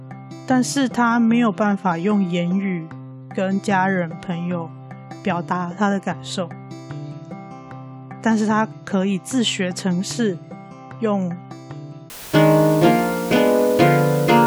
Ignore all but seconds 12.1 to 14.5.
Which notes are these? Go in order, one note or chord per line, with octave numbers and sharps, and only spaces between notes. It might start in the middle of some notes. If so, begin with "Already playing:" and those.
D#3 G#3 D4
F3 A#3 F4 A#4
G#3 B3 D4
D3 F3 B3 F4
A#3 D4 F4 G#4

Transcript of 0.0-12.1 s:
但是他没有办法用言语。跟家人朋友表达他的感受，但是他可以自学程式，用